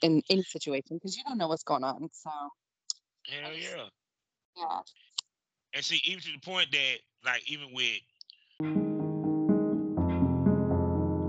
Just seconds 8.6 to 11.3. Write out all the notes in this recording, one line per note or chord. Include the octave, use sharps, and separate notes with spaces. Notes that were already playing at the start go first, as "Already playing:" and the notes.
Already playing: D#3
G#3
D#3
D#3
G#3
G#3
F2
C3
G#3
F2
D#3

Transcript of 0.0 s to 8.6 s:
in any situation because you don't know what's going on. So hell yeah. yeah. And see, even to the point that, like, even with